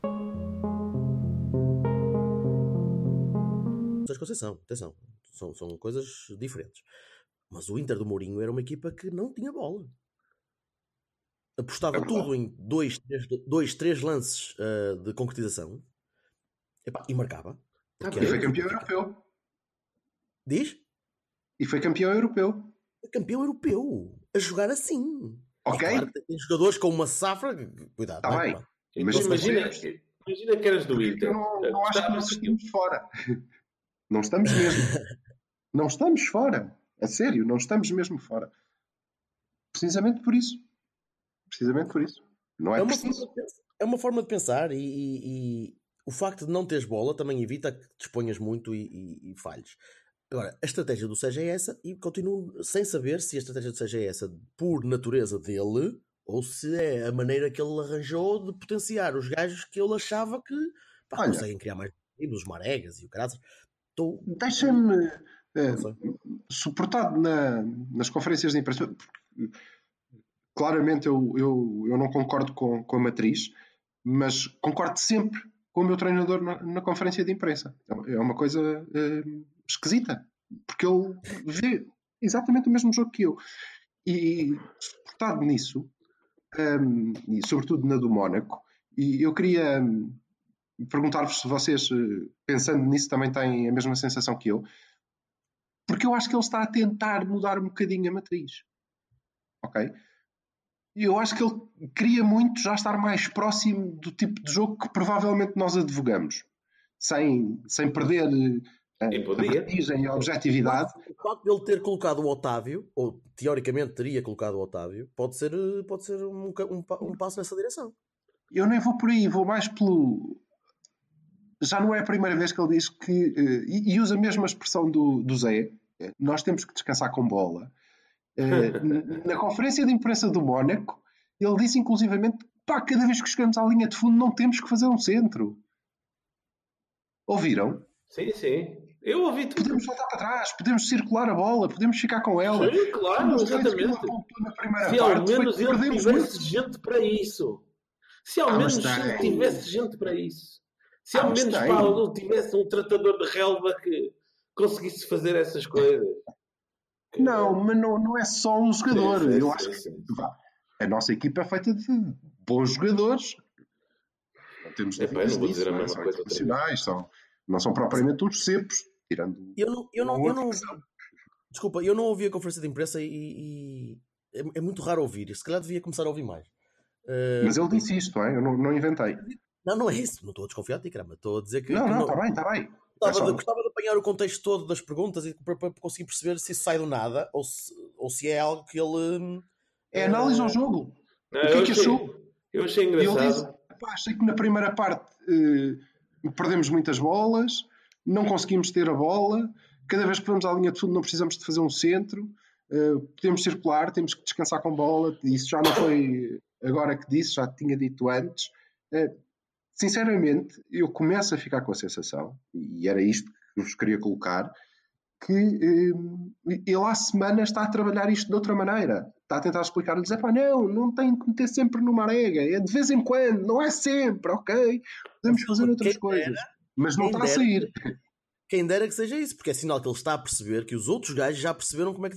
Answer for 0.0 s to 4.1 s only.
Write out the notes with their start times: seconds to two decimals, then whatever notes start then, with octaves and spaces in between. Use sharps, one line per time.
0.04 G#3 C#5
0.34 F2
0.64 G#3
0.94 C3
1.24 F2
1.54 C3
1.84 G#3 A#4
2.15 G#3
2.44 C3
2.75 F3
3.05 C3
3.35 G#3
3.66 A#3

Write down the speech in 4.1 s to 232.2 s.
Sérgio Conceição. Atenção, são, são coisas diferentes. Mas o Inter do Mourinho era uma equipa que não tinha bola. Apostava é tudo em dois, três, dois, três lances uh, de concretização Epá, e marcava. Ah, e foi campeão europeu. Diz? E foi campeão europeu. Campeão europeu. A jogar assim. Ok. É claro, tem jogadores com uma safra. Cuidado. Está bem. Mas imagina, imagina que eras do Inter. não, não acho que nós estamos fora. Não estamos mesmo. não estamos fora. A sério, não estamos mesmo fora. Precisamente por isso. Precisamente por isso. Não é, é, uma, preciso. Forma de, é uma forma de pensar e, e, e, o facto de não teres bola também evita que te exponhas muito e, e falhes. Agora, a estratégia do Seja é essa e continuo sem saber se a estratégia do Seja é essa por natureza dele ou se é a maneira que ele arranjou de potenciar os gajos que ele achava que pá, Olha, conseguem criar mais os maregas e o caralho. Tô... Deixa-me é, suportado na, nas conferências de imprensa. Claramente eu, eu, eu não concordo com, com a matriz, mas concordo sempre com o meu treinador na, na conferência de imprensa. É uma coisa é, esquisita, porque ele vê exatamente o mesmo jogo que eu. E suportado nisso, um, e sobretudo na do Mónaco, e eu queria hum, perguntar-vos se vocês, eh, pensando nisso, também têm a mesma sensação que eu, porque eu acho que ele está a tentar mudar um bocadinho a matriz. Ok? E eu acho que ele queria muito já estar mais próximo do tipo de jogo que provavelmente nós advogamos. Sem, sem perder a, a vertigem e a objetividade. O facto de ele ter colocado o Otávio, ou teoricamente teria colocado o Otávio, pode ser, pode ser um, um, um passo nessa direção. Eu nem vou por aí, vou mais pelo, já não é a primeira vez que ele diz que, eh, e, e usa a mesma expressão do, do Zé, nós temos que descansar com bola. Eh, na conferência de imprensa do Mónaco, ele disse inclusivamente: pá, cada vez que chegamos à linha de fundo não temos que fazer um centro. Ouviram? Sim, sim. Eu ouvi tudo. Podemos voltar para trás, podemos circular a bola, podemos ficar com ela. Sim, claro, exatamente. Se ao menos ele tivesse muito. gente para isso. Se ao ah, menos ele tivesse gente para isso. Se ao ah, menos Paulo tivesse um tratador de relva que conseguisse fazer essas coisas. Não, mas não, não é só um jogador. Sim, sim, Eu acho sim, que a nossa equipa é feita de bons jogadores. Não temos é, não vou dizer a mesma são coisa profissionais, são, não são propriamente uns cepos, tirando. Eu não, eu não, eu não desculpa, eu não ouvi a conferência de imprensa e, e é, é, muito raro ouvir. Se calhar devia começar a ouvir mais. Uh, mas ele disse isto, é? eu não, não inventei. Não, não é isso. Não estou a desconfiar de ti, caramba. Estou a dizer que. Não, não, está bem, está bem. Gostava, de, gostava de apanhar o contexto todo das perguntas e para, para conseguir perceber se isso sai do nada ou se, ou se é algo que ele. É análise ao jogo. Não, o que é que achou? Eu achei engraçado. Eu disse, pá, achei que na primeira parte eh, perdemos muitas bolas, não conseguimos ter a bola, cada vez que vamos à linha de fundo não precisamos de fazer um centro, eh, podemos circular, temos que descansar com bola. Isso já não foi agora que disse, já tinha dito antes. Eh, sinceramente, eu começo a ficar com a sensação, e era isto que vos queria colocar, que ele há semanas está a trabalhar isto de outra maneira. Está a tentar explicar-lhes, é pá, não, não tem que meter sempre numa arega, é de vez em quando, não é sempre, ok? Podemos fazer outras quem coisas. Dera, mas não está dera, a sair. Quem dera que seja isso, porque é sinal que ele está a perceber que os outros gajos já perceberam como é que